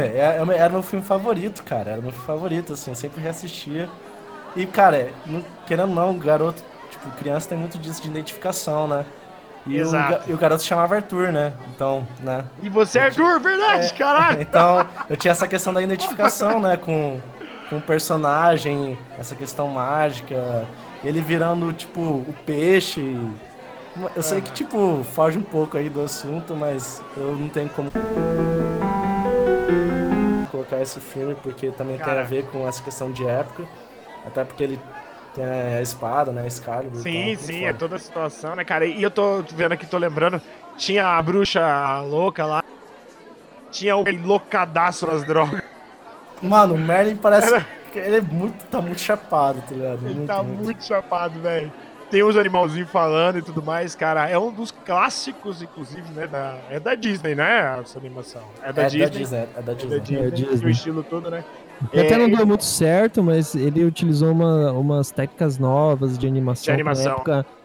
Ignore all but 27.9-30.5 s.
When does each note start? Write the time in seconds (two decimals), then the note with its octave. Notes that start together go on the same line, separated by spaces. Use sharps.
27.95 A3
28.17 E3
28.38 E3
28.60 A3
28.81 G3
29.03 G3
29.25 B3
29.46 F#4
29.68 F3
29.89 C4
30.11 G#3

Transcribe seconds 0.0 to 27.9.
É- é- Era meu filme favorito, cara. Era meu filme favorito, assim. Eu sempre reassistia. E, cara, não- querendo ou não, garoto, tipo, criança tem muito disso de identificação, né? E o, Exato. e o garoto se chamava Arthur, né? Então, né? E você, Arthur, verdade, caralho. Então, eu tinha essa questão da identificação, né, com, com o personagem, essa questão mágica, ele virando, tipo, o peixe. Eu sei que, tipo, foge um pouco aí do assunto, mas eu não tenho como